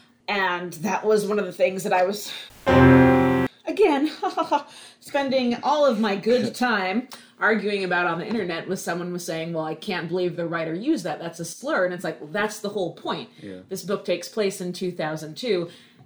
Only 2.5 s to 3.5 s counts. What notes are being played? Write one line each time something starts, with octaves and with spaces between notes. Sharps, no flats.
F2 C3 F#3 C4 C5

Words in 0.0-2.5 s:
And that was one of the things that I was,